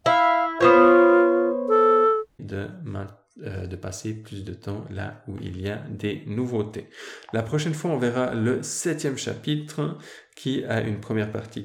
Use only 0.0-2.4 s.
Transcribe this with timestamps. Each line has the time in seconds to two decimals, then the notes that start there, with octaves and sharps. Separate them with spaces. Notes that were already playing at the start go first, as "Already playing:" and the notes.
0.06 E4 F5
0.60 B3 F4 C5 C#5
1.69 A4